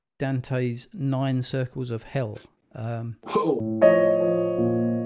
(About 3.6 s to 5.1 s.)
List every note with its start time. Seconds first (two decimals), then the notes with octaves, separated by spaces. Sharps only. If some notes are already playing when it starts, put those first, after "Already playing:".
Already playing: A2
3.82 F3 C#5 D#5
4.20 F3
4.58 A#2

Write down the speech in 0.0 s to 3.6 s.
Dante's Nine Circles of Hell. Um, Whoa!